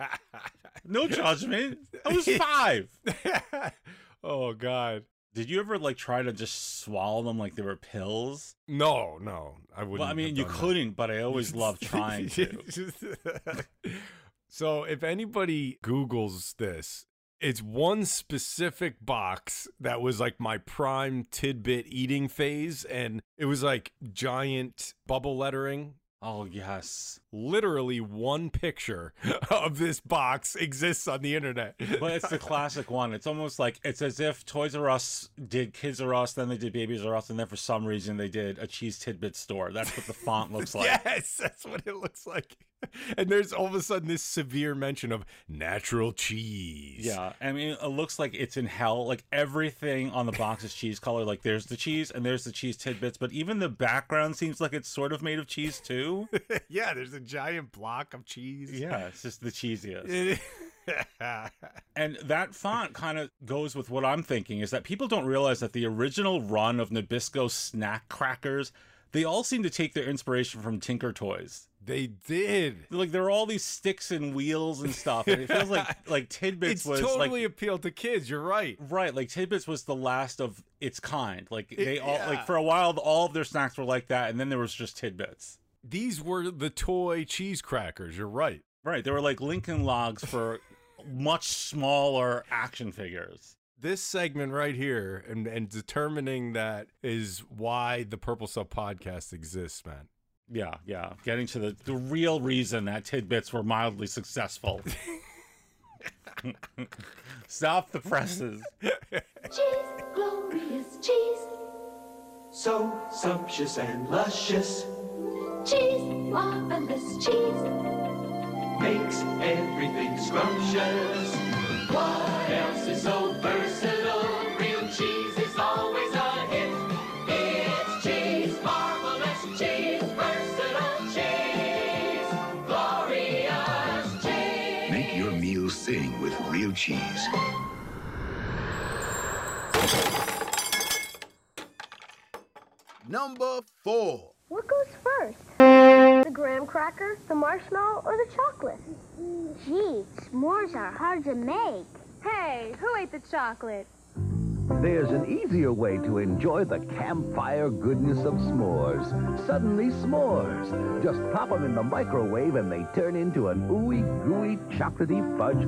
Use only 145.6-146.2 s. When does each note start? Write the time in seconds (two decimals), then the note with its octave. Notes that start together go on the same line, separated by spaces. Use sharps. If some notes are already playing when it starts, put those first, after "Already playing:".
Already playing: C4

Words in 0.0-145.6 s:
no judgment. I was five. Oh God. Did you ever like try to just swallow them like they were pills? No, no, I wouldn't. Well, I mean, you that. couldn't, but I always loved trying to. so if anybody Googles this, it's one specific box that was like my prime tidbit eating phase, and it was like giant bubble lettering. Oh yes, Literally one picture of this box exists on the internet. but it's the classic one. It's almost like it's as if Toys R Us did Kids R Us, then they did Babies R Us, and then for some reason they did a cheese tidbit store. That's what the font looks like. yes, that's what it looks like. And there's all of a sudden this severe mention of natural cheese. Yeah, I mean, it looks like it's in hell. Like everything on the box is cheese color. Like there's the cheese and there's the cheese tidbits, but even the background seems like it's sort of made of cheese too. yeah, there's a giant block of cheese. yeah, it's just the cheesiest. And that font kind of goes with what I'm thinking is that people don't realize that the original run of Nabisco snack crackers, they all seem to take their inspiration from Tinker Toys. they did. Like there are all these sticks and wheels and stuff, and it feels like like tidbits It's was totally like appealed to kids. You're right. right, like tidbits was the last of its kind. Like they all yeah. like for a while, all of their snacks were like that, and then there was just tidbits. These were the toy cheese crackers. You're right. Right, they were like Lincoln Logs for much smaller action figures. This segment right here and, and determining that is why the Purple Stuff podcast exists, man. Yeah, yeah. Getting to the, the real reason that tidbits were mildly successful. Stop the presses. Cheese, glorious cheese. So sumptuous and luscious Cheese, marvelous cheese. makes everything scrumptious. What else is so versatile? Real cheese is always a hit. It's cheese, marvelous cheese, versatile cheese, glorious cheese. Make your meal sing with real cheese. Number four. What goes first?